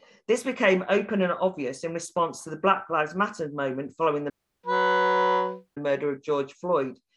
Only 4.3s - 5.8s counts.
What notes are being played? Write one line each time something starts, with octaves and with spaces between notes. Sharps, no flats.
F#3 B4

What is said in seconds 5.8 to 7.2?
murder of George Floyd,